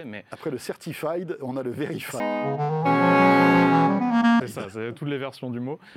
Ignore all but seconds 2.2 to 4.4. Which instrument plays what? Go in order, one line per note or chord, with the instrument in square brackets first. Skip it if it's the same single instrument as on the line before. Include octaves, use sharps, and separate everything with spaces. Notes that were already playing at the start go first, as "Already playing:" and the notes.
Already playing: [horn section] G#3 B3 D#4
[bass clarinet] C#3
D3
D#3
[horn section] B2 G#3 C#4 [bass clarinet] E3
[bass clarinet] F3
F#3
F3
F3
E3
G3
B3
A#3
A#3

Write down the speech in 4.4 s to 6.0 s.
C'est ça, c'est toutes les versions du mot.